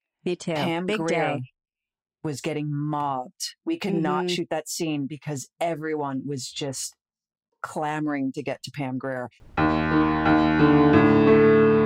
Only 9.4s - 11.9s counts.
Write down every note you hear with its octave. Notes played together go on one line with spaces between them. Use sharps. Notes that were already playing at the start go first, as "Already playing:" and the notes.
D#2
D#3
D#2
D3
A2
A3